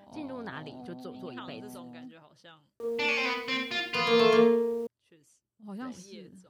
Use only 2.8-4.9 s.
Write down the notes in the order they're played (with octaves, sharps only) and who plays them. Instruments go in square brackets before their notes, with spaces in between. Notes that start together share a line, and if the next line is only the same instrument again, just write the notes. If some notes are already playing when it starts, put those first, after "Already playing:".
Already playing: [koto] A#3
[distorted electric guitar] D4
C#4
C4
B3
C4
F4
[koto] B3 [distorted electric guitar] F4
[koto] A#3
A3
A#3